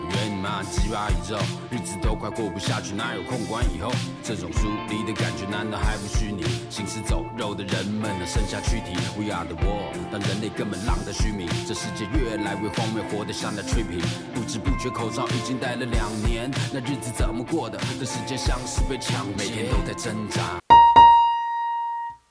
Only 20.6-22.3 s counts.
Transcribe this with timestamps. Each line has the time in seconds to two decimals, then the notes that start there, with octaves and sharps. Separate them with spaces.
20.70 A#5
20.96 A#5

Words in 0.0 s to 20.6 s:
妈鸡巴宇宙，日子都快过不下去，哪有空管以后？这种疏离的感觉难道还不虚拟？行尸走肉的人们，只剩下躯体。We are the world，但人类根本浪得虚名。这世界越来越荒谬，活得像在 trippin。不知不觉口罩已经戴了两年，那日子怎么过的？这世界像是被抢劫，每天都在挣扎，